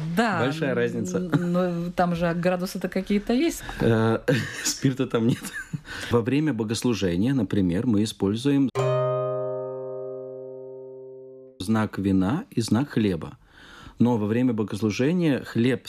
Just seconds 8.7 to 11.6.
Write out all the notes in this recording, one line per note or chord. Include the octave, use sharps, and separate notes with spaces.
C3 D#5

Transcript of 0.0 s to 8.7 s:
Да. Большая разница. Но там же градусы-то какие-то есть. Э, спирта там нет. Во время богослужения, например, мы используем